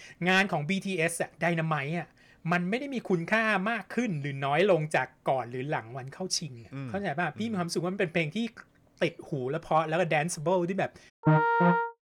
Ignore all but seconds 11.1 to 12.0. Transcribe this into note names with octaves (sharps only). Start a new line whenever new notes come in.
D#3 A#4
F3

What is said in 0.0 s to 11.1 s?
งานของ BTS อะ Dynamite อะ มันไม่ได้มีคุณค่ามากขึ้นหรือน้อยลงจากก่อนหรือหลังวันเข้าชิงอะเข้าใจป่ะพี่มีความรู้สึกว่ามันเป็นเพลงที่ ติดหูและเพราะแล้วก็ danceable ที่แบบ